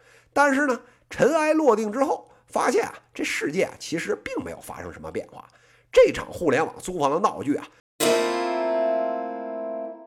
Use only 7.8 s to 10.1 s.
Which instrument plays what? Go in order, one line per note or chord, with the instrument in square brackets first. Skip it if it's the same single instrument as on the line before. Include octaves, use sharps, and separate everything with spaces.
[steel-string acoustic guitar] A3 A#3 C4 E4 F4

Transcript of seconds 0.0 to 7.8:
但是呢，尘埃落定之后，发现啊，这世界啊其实并没有发生什么变化。这场互联网租房的闹剧啊，